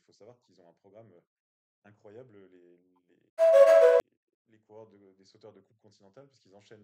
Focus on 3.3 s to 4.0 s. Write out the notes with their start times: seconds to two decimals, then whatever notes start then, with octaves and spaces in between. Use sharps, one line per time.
3.38 E5
3.52 C#5
3.67 E5
3.81 B4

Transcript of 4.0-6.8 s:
les, coureurs des sauteurs de Coupe continentale, puisqu'ils enchaînent